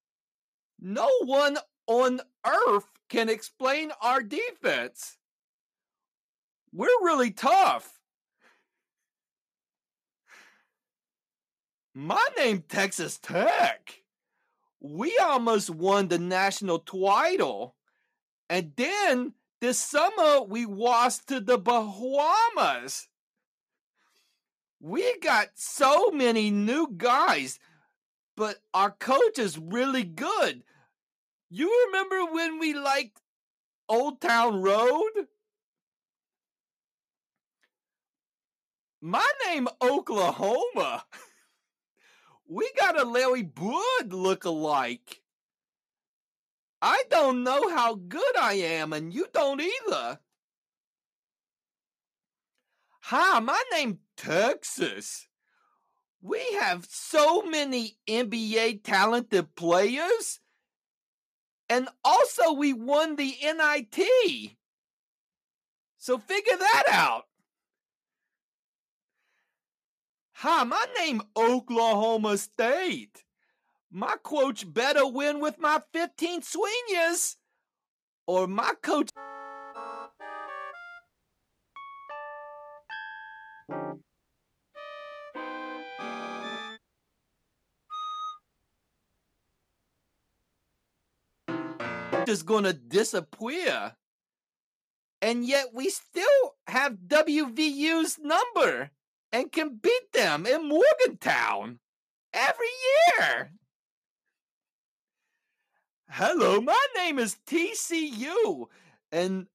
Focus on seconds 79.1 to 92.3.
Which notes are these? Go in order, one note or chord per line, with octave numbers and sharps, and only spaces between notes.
C#4 A4
A3 A#3 C#4 E6
D#4 G4 G#4 D5
G4 C#5 D5
F5
C#6
D5 A5
A5 G6 G#6
D3 F3 C#4 D#4 G4
D5 D#5
B3 D#4 B4 C5 G5 B5
E2 G3 A#3 G#5 D6 D#6
A3 A6
D#6
C3 D#3 E3
F2 A#2
E3 F3 G3 G4 C#5 F5